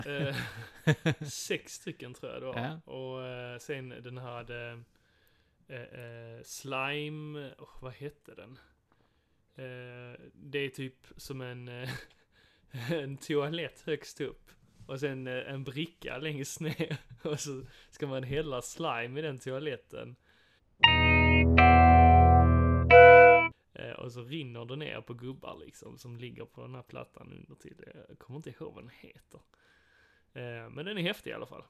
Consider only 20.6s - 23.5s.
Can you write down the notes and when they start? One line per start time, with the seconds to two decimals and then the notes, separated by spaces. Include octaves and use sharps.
20.84 E2 B2 D#4 A#5
21.58 C5 D5 E5 F#5
22.91 E4 B4 F5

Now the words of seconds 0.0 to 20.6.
Eh, sex stycken tror jag det var. Ja. Och eh, sen den här hade eh, eh, Slime, oh, vad hette den? Eh, det är typ som en, eh, en toalett högst upp. Och sen eh, en bricka längst ner. Och så ska man hälla slime i den toaletten.